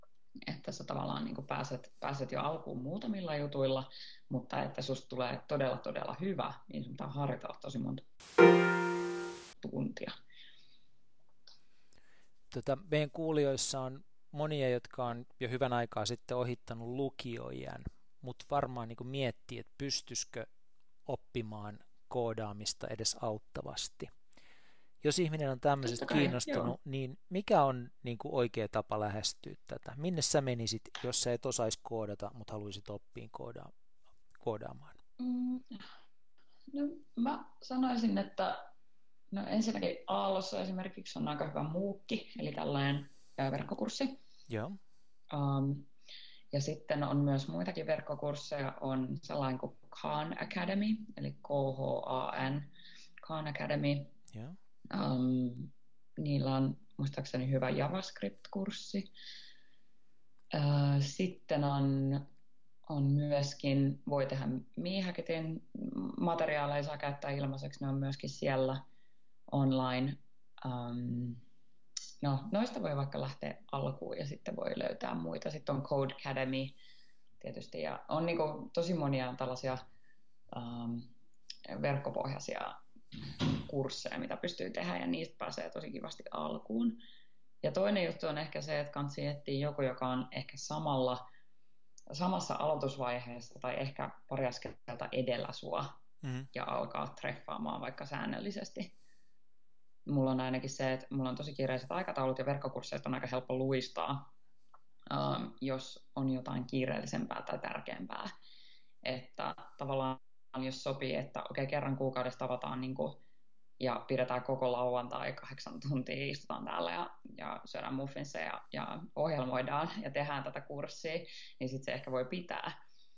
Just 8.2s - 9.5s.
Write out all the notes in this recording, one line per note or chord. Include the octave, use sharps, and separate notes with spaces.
F3 G3 F4 A#4